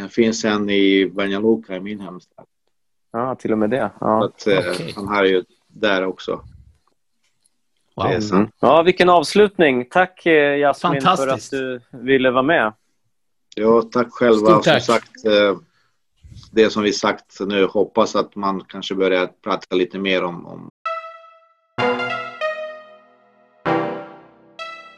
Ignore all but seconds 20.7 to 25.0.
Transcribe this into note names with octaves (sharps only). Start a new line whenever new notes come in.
E5
B2 G#3 B3 F5
F5
E5
D#5
D2 C3 E3 G3 A#3
E5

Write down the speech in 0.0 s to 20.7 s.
Det finns en i Banja Luka i min hemstad. Ja, till och med det. Ja. Att, eh, okay. Han har ju där också. Wow. Mm. Ja, vilken avslutning. Tack eh, Jasmin för att du ville vara med. Ja, tack själva. Stort tack. Som sagt, eh, det som vi sagt nu, hoppas att man kanske börjar prata lite mer om, om,